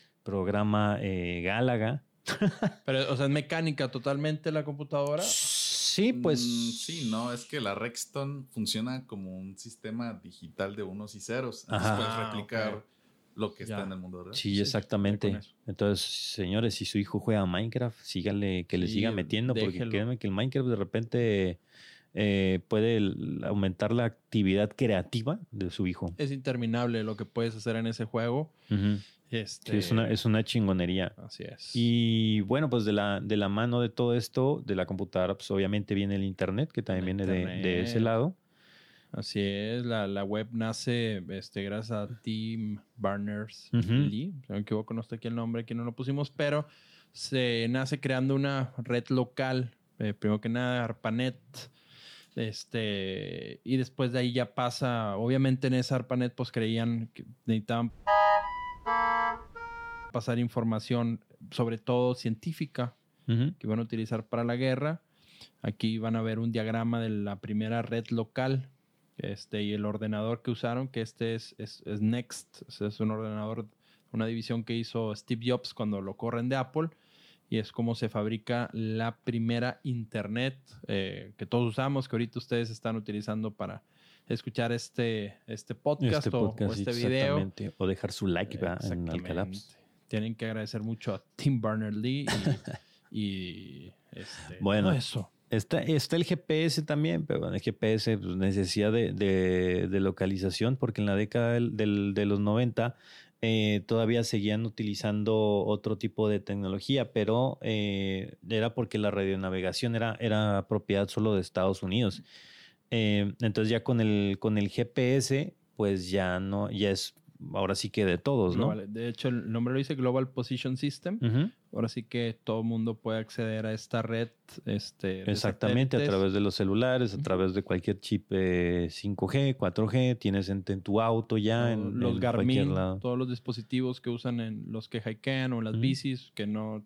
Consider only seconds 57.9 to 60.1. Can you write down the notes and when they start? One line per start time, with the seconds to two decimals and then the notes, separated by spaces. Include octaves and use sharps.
58.07 D#5 G#5 A#5 B5
58.43 B5
58.86 A#3 A4 B5
59.55 A#4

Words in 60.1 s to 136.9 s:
pasar información, sobre todo científica, que iban a utilizar para la guerra. Aquí van a ver un diagrama de la primera red local este, y el ordenador que usaron, que este es, es, es Next. Es un ordenador, una división que hizo Steve Jobs cuando lo corren de Apple. Y es como se fabrica la primera Internet eh, que todos usamos, que ahorita ustedes están utilizando para escuchar este, este podcast, Este o- podcast, o, este video. O dejar su like ¿va? en. Alcalabs. Tienen que agradecer mucho a Tim Berners-Lee y, y, este, Bueno. eso. Está, está el GPS también, pero bueno, el GPS, pues, necesidad de, de- de localización, porque en la década del- del- de los 90 eh, todavía seguían utilizando otro tipo de tecnología, pero eh, era porque la radionavegación era, era propiedad solo de Estados Unidos. Eh, entonces ya con el, con el GPS, pues ya no, ya es ahora sí que de todos, ¿no? Global- De hecho, el nombre lo dice Global Position System. Ahora sí que todo el mundo puede acceder a esta red. Este, Exactamente, a través de los celulares, a través de cualquier chip eh, 5G, 4G, tienes en, en tu auto ya, en, los en cualquier Garmin, lado. todos los dispositivos que usan en los que hikean o en las bicis que no